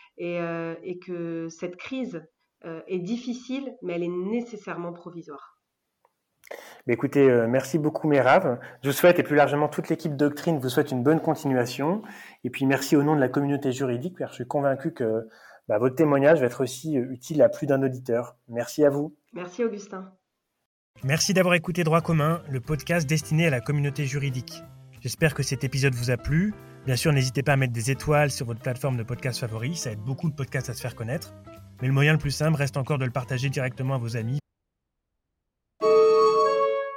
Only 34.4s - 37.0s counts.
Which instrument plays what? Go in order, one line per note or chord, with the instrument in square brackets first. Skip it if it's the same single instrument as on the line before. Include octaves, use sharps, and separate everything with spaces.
[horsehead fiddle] A4 [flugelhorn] D#5 [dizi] C#6
[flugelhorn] C#5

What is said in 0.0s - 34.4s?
et, et que cette crise est difficile, mais elle est nécessairement provisoire. Mais écoutez, merci beaucoup Merav. Je vous souhaite et plus largement toute l'équipe Doctrine vous souhaite une bonne continuation. Et puis merci au nom de la communauté juridique, car je suis convaincu que bah, votre témoignage va être aussi euh, utile à plus d'un auditeur. Merci à vous. Merci Augustin. Merci d'avoir écouté Droit commun, le podcast destiné à la communauté juridique. J'espère que cet épisode vous a plu. Bien sûr, n'hésitez pas à mettre des étoiles sur votre plateforme de podcast favori, ça aide beaucoup de podcasts à se faire connaître. Mais le moyen le plus simple reste encore de le partager directement à vos amis